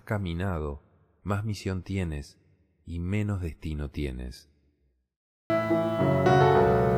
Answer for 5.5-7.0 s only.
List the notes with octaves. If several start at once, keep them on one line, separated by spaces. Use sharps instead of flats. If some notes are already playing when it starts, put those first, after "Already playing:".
Already playing: A2 E3 E4
A2 E3
F#2 C#3 F#3
F#2 C#3 F#3 F#4
A4
C#2 B2 F#3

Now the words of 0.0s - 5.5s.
caminado, más misión tienes y menos destino tienes.